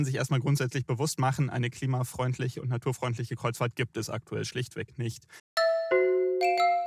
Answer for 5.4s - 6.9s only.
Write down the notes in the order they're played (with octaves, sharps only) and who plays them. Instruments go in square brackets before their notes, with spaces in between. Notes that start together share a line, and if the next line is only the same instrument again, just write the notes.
[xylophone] E5 E6 A6
[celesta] F#4 C5
[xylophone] F5 D7 E7
F5 E6